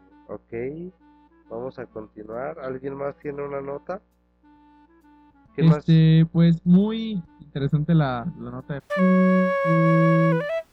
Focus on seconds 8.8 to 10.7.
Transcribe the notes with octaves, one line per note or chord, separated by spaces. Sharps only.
D5
F#3 C#5
E3
B4
D5
E5